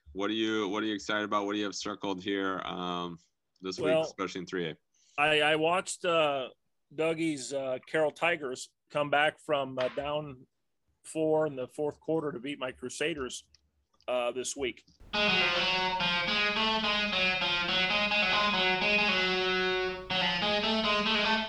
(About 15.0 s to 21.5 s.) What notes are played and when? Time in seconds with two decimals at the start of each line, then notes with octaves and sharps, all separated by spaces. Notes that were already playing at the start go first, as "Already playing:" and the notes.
15.15 G#3
15.29 F#3
15.42 F3
15.56 F#3
16.00 F3
16.28 G#3
16.56 A3
16.84 G#3
17.13 F#3
17.41 F3
17.68 F#3
17.90 G#3
18.11 G#3
18.22 F#3
18.32 G#3
18.53 F#3
18.81 G#3
18.98 G#3
19.09 F#3
20.11 F#3
20.22 F3
20.43 G#3
20.64 A3
20.85 G#3
21.06 A3
21.15 G#3
21.25 A3